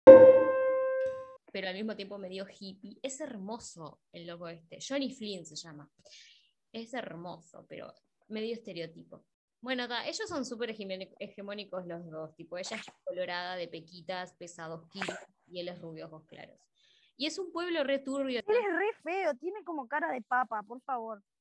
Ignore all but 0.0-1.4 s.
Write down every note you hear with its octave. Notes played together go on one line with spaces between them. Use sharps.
C5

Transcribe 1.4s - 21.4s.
pero al mismo tiempo medio hippie. Es hermoso el loco este. Johnny Flynn se llama. Es hermoso, pero medio estereotipo. Bueno, ellos son súper hegemónicos los dos. Tipo, ella es colorada, de pequitas, pesa dos kilos. y él es rubio, ojos claros. Y es un pueblo re turbio. Él es re feo, tiene como cara de papa, por favor.